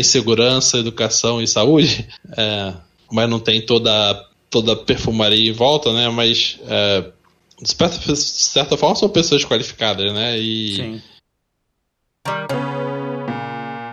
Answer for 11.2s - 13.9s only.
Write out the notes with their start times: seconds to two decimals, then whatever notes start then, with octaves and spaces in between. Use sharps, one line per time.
12.25 D#3 G3
12.49 C#3 B3 C#4
13.28 A#2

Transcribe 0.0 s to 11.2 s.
segurança, educação e saúde, é, mas não tem toda, toda a perfumaria em volta, né? Mas, é, de certa forma, são pessoas qualificadas, né? E, Sim.